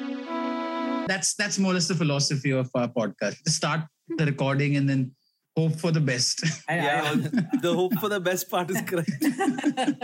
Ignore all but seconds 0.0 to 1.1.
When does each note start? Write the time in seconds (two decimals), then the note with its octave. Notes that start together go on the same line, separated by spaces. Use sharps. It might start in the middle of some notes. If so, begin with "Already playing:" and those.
Already playing: B3 C#4
0.28 E4